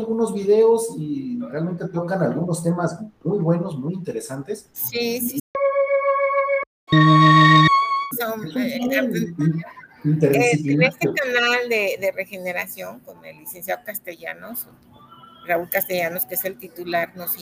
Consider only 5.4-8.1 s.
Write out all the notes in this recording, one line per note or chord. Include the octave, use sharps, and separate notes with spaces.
C#5
D#3 C#6 A#6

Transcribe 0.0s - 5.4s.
algunos videos y realmente tocan algunos temas muy buenos, muy interesantes. Sí, sí,